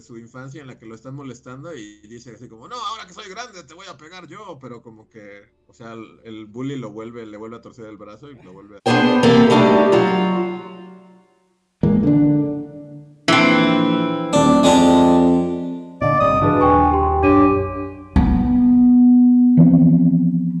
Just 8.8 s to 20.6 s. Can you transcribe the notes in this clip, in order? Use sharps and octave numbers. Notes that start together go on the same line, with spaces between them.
B3 D4 F4 G#4 C5 G5
C3 E3 A#3 C4 G4 A4
G3 A3 D4 D#4 G4
F#3 F4
A#1 E3 G#3 A#3
D3 D4
A#1 E3 C4
D#1 D4
F2 G#3 D4 G4
A#2 D3 D5 D#5
G1 G2 C3 D#6
G#2 C#3 E3 D4 F#4 G#4 B4
D#1 G5 G#5 C#6
G4 G5 C6
A#1 F#2 D4 G4 C#5 D#7
B3
E3 F3 C4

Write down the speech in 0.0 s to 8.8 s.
su infancia en la que lo están molestando y dice así como, no, ahora que soy grande te voy a pegar yo, pero como que, o sea, el, el bully lo vuelve, le vuelve a torcer el brazo y lo vuelve